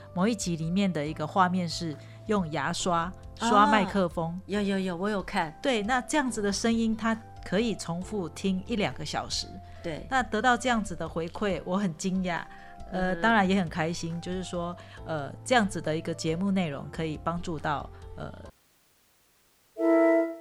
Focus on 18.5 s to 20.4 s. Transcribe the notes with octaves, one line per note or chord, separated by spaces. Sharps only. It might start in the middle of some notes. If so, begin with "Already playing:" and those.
E4 A4 A#4 E5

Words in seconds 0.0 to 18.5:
某一集里面的一个画面是用牙刷刷麦克风。哦，有有有，我有看。对，那这样子的声音，他可以重复听一两个小时。对，那得到这样子的回馈，我很惊讶。呃，当然也很开心，就是说，呃，这样子的一个节目内容可以帮助到，呃，